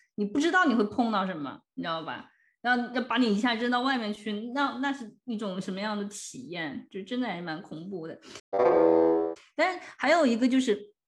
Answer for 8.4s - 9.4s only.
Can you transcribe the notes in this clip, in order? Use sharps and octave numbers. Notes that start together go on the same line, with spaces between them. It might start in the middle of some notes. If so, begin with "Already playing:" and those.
G2
B2
F3
E2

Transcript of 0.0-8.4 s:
你不知道你会碰到什么，你知道吧？要要把你一下扔到外面去，那那是一种什么样的体验？就真的还是蛮恐怖的。